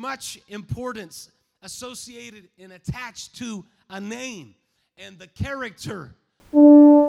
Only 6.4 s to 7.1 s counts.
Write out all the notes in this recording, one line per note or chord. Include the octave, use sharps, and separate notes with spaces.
D4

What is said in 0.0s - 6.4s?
much importance associated and attached to a name, and the character